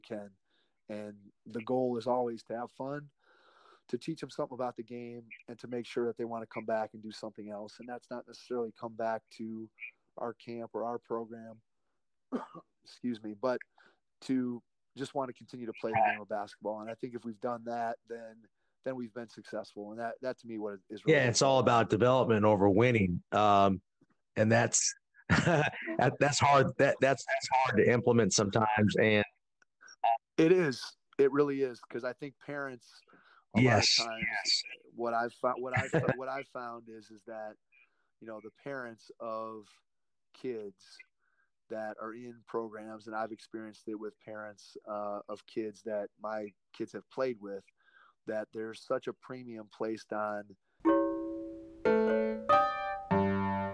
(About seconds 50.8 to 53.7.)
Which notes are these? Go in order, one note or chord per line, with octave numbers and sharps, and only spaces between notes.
E4 G4 C#5
A3 B4
C5 C#5
D5 G5 D#6
G2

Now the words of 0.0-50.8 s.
can. And the goal is always to have fun, to teach them something about the game, and to make sure that they want to come back and do something else. And that's not necessarily come back to our camp or our program, excuse me, but to just want to continue to play the game of basketball. And I think if we've done that, then then we've been successful. And that that to me what is really yeah, it's all about development over winning. Um, and that's that, that's hard. That that's that's hard to implement sometimes. And it is. It really is because I think parents. yes. Times, yes. What I've found. What I what I found is is that you know the parents of kids that are in programs, and I've experienced it with parents uh, of kids that my kids have played with, that there's such a premium placed on